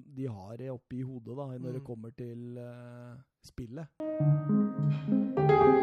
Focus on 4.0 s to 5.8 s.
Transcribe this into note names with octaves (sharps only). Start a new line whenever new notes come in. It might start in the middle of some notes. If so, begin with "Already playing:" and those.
Already playing: D#4
D3
G#3 C4
D3
G#3 C4
D3 G4
G#4
G4
C4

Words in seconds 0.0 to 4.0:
De har det oppi hodet da, når det Mm. kommer til uh, spillet.